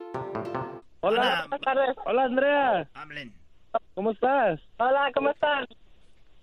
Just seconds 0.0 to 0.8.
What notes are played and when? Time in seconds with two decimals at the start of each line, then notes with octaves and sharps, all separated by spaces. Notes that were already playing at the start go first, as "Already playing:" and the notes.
Already playing: F4 A4
0.14 C3 G3
0.35 A2
0.45 F4 A4
0.55 C3